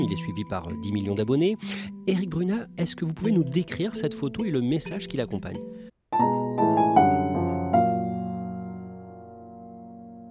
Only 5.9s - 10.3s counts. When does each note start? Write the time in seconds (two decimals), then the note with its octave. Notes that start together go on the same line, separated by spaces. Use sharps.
6.13 A5
6.19 B2 G#3 A#5
6.58 A2 E3 G#3 A5
6.77 G#5
6.96 F#2 D3 G3 F#5
7.34 F#2 C#3 F3
7.73 A#2 F#3 F5